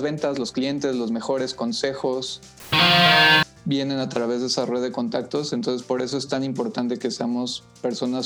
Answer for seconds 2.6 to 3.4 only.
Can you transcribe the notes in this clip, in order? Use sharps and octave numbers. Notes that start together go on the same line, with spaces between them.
D#3
F3
D#3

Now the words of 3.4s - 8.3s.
vienen a través de esa red de contactos. Entonces por eso es tan importante que seamos personas